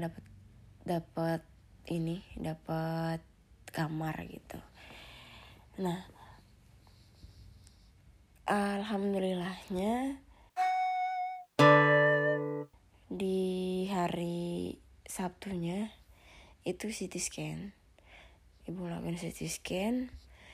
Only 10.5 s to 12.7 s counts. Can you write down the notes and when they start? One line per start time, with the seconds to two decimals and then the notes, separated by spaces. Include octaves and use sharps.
10.58 F#5
11.59 D3 B4 D5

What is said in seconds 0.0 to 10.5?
dapat dapat ini dapat kamar gitu. Nah alhamdulillahnya